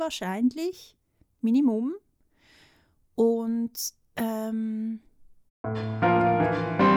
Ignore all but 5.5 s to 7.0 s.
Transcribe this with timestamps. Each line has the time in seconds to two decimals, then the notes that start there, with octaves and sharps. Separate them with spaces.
5.64 A2
6.02 F3 A#3 F4 A#4
6.40 E3
6.79 G3 C4